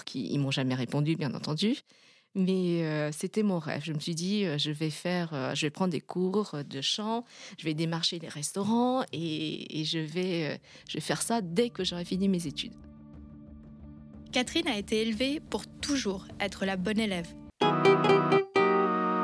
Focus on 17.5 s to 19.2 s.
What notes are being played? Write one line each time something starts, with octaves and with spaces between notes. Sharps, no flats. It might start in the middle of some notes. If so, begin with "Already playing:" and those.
D#3 F#3 B3 E4 G#4
G4
G#4
G4
G4
F#3 A#3 D#4 G4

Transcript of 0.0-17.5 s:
qui ils m'ont jamais répondu, bien entendu. Mais euh, c'était mon rêve. Je me suis dit, euh, je vais faire, euh, je vais prendre des cours de chant, je vais démarcher les restaurants et, et je vais, euh, je vais faire ça dès que j'aurai fini mes études. Catherine a été élevée pour toujours être la bonne élève,